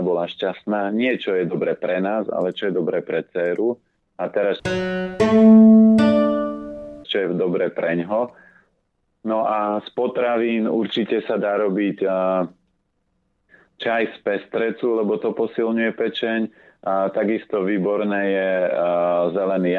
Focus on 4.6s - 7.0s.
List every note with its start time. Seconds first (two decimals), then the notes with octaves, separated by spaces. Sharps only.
4.65 F#3
5.20 A3
5.98 D4